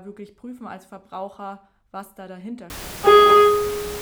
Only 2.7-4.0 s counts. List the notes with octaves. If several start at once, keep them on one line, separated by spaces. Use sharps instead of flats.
G#4